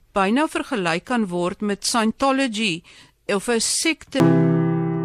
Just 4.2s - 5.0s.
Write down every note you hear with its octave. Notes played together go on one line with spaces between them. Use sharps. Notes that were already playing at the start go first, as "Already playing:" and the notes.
Already playing: C3 E3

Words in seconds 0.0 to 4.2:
byna vergelyk kan word met Scientology of 'n sekte